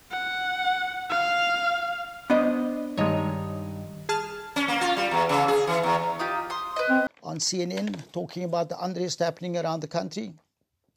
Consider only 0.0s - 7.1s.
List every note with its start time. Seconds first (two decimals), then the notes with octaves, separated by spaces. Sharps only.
0.11 F#5
1.10 F5
2.30 B3 D4 C5 D#5
2.97 G2 D#3 G#3 D#4 C#5
4.09 G#4 A5 F6
4.56 C#4
4.68 A#3
4.81 F4
4.97 G3
5.11 E2
5.29 C#3
5.48 G#4
5.67 E3
5.83 E2
6.19 D#4 F4 G4
6.50 C6 D#6
6.76 B4 D#5
6.89 C4